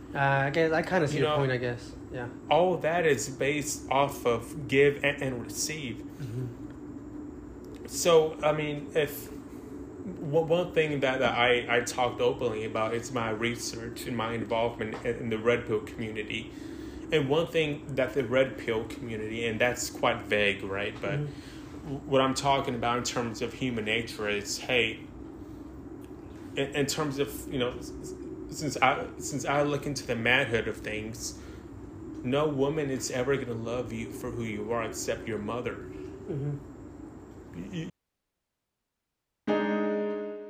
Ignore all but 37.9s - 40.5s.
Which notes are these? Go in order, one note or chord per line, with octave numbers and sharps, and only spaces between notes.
G#3 D4 D#4 G#4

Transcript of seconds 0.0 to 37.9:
Uh, I guess I kind of see You your know- point. I guess. Yeah. all that is based off of give and, and receive. So, I mean, if one one thing that, that I, I talked openly about is my research and my involvement in, in the red pill community. And one thing that the red pill community, and that's quite vague, right? But what I'm talking about in terms of human nature is hey, in, in terms of, you know, since I, since I look into the manhood of things, no woman is ever going to love you for who you are except your mother. hmm Y-